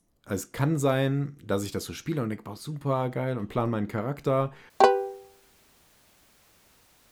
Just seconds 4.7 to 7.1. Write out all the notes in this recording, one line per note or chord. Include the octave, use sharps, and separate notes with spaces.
G4 B4